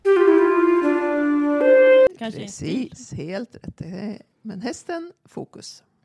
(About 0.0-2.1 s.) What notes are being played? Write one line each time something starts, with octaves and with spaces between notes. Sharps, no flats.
G4
F4
E4
F4
D4
C5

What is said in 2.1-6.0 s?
Det kanske Precis, helt rätt. Men hästen, fokus.